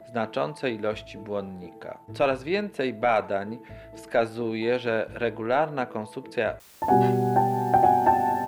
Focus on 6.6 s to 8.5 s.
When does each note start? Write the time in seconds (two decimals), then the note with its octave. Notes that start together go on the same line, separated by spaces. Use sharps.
6.82 A5
6.88 B2 G3 B3 F#5 G#5
7.36 G5 A5
7.74 G5
7.83 F#5 G#5
8.06 G5 A5